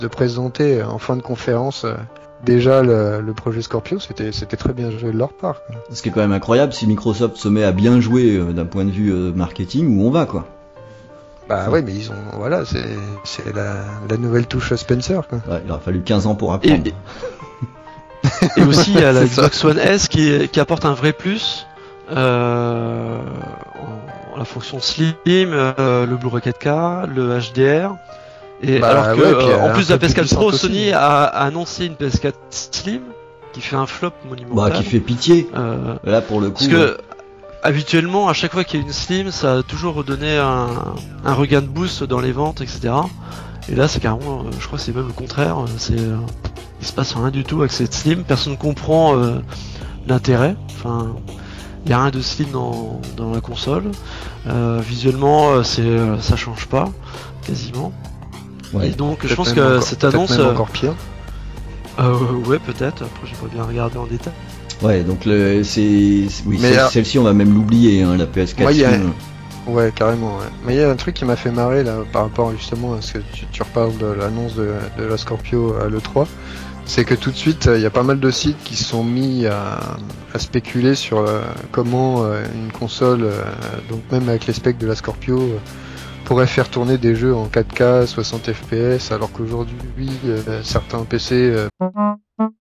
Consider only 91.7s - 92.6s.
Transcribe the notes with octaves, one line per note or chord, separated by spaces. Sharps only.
F#3
G#3
A3